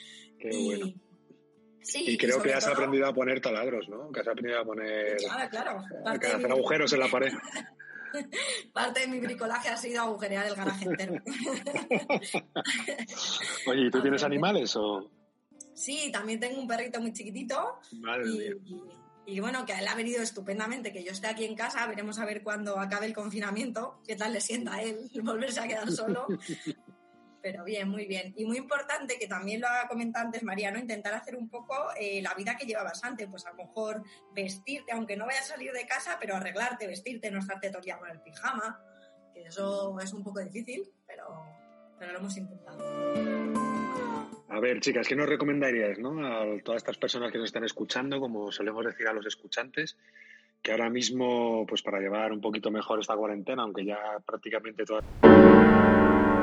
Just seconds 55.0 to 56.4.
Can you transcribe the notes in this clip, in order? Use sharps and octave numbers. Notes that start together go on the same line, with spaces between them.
G2 D#3 F#3 A3